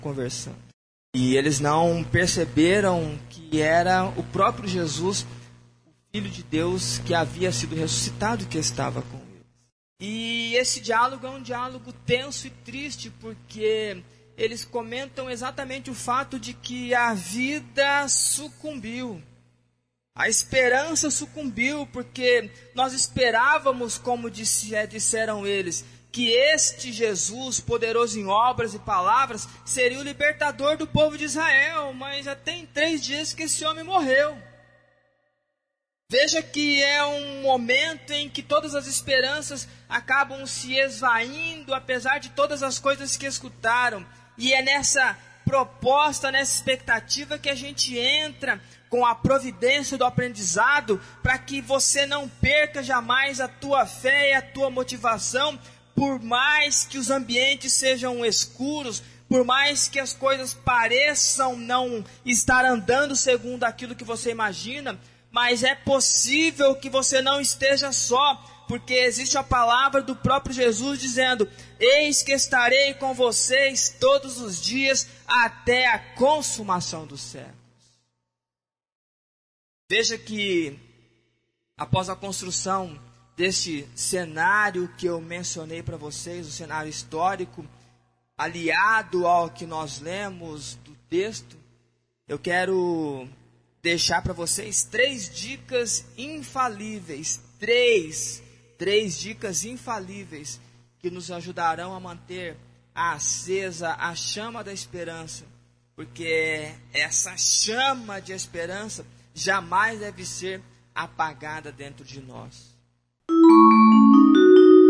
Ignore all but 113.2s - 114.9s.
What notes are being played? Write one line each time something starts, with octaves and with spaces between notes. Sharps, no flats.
E4
B5
A3 C#6
A3
C#4
D#4
F#4
D#4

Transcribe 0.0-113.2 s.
conversando. E eles não perceberam que era o próprio Jesus, o Filho de Deus, que havia sido ressuscitado, que estava com eles. E esse diálogo é um diálogo tenso e triste, porque eles comentam exatamente o fato de que a vida sucumbiu. A esperança sucumbiu porque nós esperávamos, como é, disseram eles, que este Jesus, poderoso em obras e palavras, seria o libertador do povo de Israel, mas já tem três dias que esse homem morreu. Veja que é um momento em que todas as esperanças acabam se esvaindo, apesar de todas as coisas que escutaram. E é nessa proposta, nessa expectativa que a gente entra com a providência do aprendizado, para que você não perca jamais a tua fé e a tua motivação, por mais que os ambientes sejam escuros, por mais que as coisas pareçam não estar andando segundo aquilo que você imagina, mas é possível que você não esteja só, porque existe a palavra do próprio Jesus dizendo: Eis que estarei com vocês todos os dias até a consumação do séculos. Veja que após a construção deste cenário que eu mencionei para vocês, o cenário histórico, aliado ao que nós lemos do texto, eu quero deixar para vocês três dicas infalíveis, três, três dicas infalíveis que nos ajudarão a manter acesa a chama da esperança, porque essa chama de esperança jamais deve ser apagada dentro de nós.